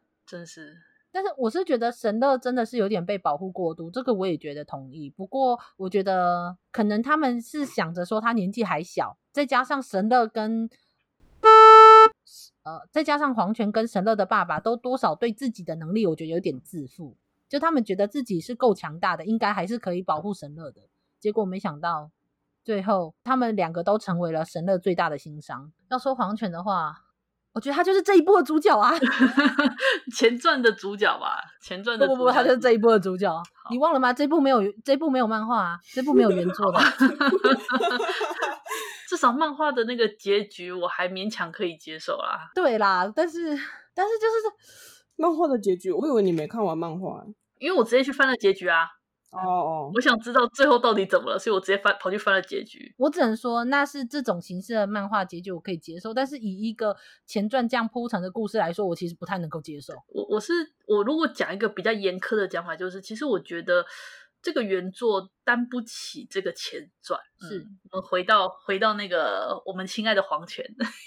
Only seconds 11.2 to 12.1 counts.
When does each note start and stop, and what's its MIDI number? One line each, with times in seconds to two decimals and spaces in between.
11.44 12.05 69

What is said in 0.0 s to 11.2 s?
真是。但是我是觉得神乐真的是有点被保护过度，这个我也觉得同意。不过我觉得可能他们是想着说他年纪还小，再加上神乐跟。